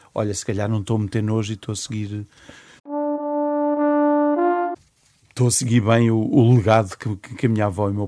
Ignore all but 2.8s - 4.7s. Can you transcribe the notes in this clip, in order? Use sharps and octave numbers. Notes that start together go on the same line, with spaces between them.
D4
D4
D4
F4